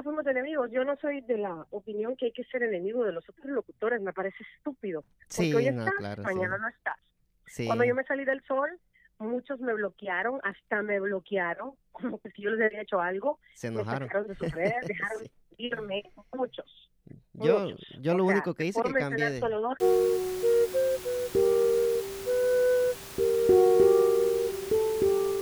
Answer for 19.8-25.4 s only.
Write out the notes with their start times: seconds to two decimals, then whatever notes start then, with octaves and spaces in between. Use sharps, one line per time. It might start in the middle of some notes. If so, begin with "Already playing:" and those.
Already playing: F#4 A#4
20.43 A#4
20.74 C5
21.05 B4
21.34 G4 A#4
22.26 B4
23.18 G4 A#4
23.49 F#4
23.80 G4
24.71 A4
25.02 G4